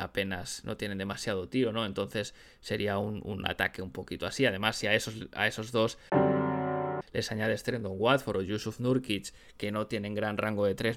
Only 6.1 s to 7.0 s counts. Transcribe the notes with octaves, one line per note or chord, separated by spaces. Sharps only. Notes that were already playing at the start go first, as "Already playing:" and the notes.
F#2 D3 G3 C4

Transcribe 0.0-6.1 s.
apenas, no tienen demasiado tiro, ¿no? Entonces sería un, ataque un poquito así. Además, si a esos, a esos dos